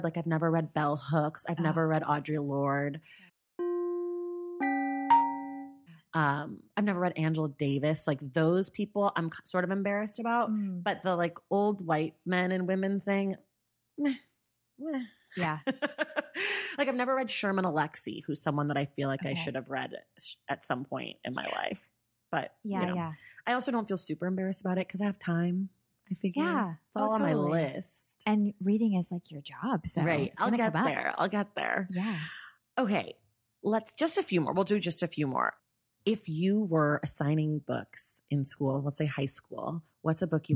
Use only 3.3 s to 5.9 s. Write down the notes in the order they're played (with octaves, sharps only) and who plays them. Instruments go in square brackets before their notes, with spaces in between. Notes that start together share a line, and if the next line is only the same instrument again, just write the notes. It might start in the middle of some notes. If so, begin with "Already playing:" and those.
[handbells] F4
C#4 G5 B6
[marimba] A#5